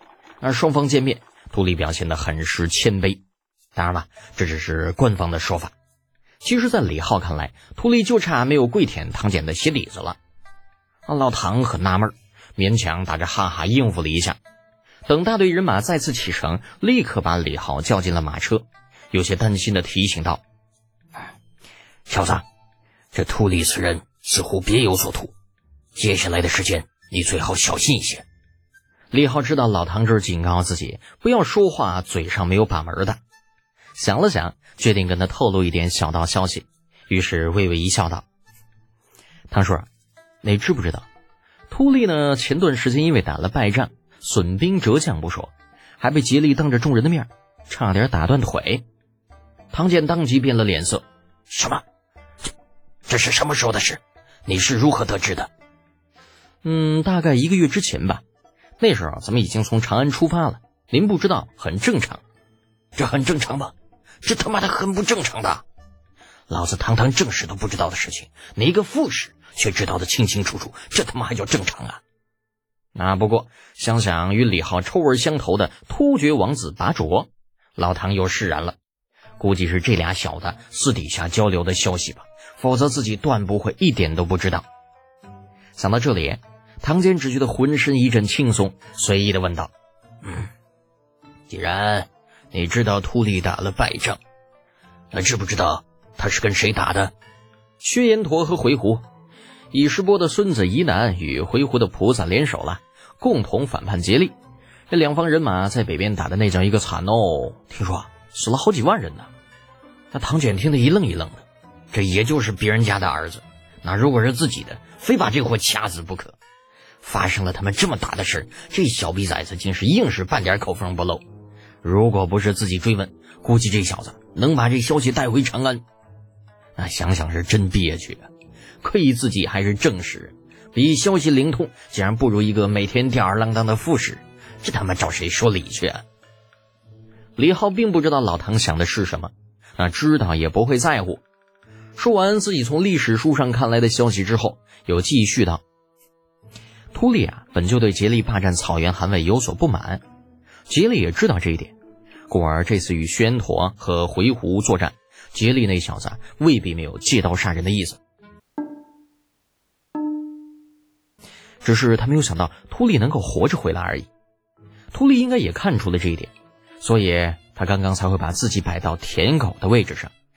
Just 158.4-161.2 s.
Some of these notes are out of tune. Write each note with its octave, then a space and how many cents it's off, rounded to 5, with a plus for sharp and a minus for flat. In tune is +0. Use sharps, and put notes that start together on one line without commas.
D4 +10
D4 +45